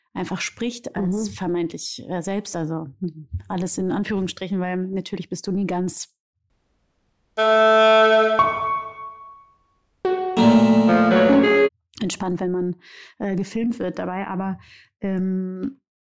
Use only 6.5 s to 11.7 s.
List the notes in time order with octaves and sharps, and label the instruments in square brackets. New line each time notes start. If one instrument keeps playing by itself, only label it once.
[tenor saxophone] A3
[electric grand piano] C#6
[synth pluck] F#4
[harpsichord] A#2 D#3 A3 [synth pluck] F#3 A#3
[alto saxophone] F3
[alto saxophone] F#3 [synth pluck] B4 C#5
[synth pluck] C#4 C5 C#5
[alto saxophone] G#4